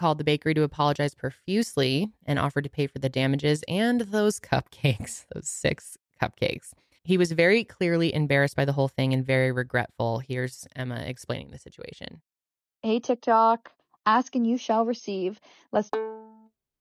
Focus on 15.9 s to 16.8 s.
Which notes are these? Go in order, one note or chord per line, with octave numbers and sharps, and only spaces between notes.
A3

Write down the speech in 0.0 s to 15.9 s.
called the bakery to apologize profusely and offered to pay for the damages and those cupcakes, those six cupcakes. He was very clearly embarrassed by the whole thing and very regretful. Here's Emma explaining the situation. Hey TikTok, ask and you shall receive. Let's